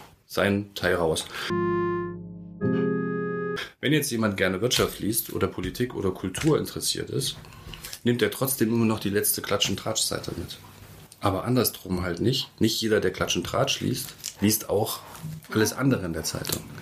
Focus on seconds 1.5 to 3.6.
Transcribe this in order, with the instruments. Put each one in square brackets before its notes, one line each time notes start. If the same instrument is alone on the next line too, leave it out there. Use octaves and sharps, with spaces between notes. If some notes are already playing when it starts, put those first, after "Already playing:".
Already playing: [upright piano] G#1 G#2 F3 [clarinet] F4
[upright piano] C3 F3 G#3 [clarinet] G#4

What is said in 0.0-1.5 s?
seinen Teil raus.